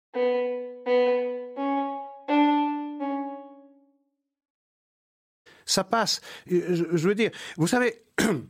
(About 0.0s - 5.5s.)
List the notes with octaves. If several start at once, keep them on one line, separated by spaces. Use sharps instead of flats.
B3
B3
C#4
D4
C#4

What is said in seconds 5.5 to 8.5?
ça passe. Euh, Je, veux dire, vous savez,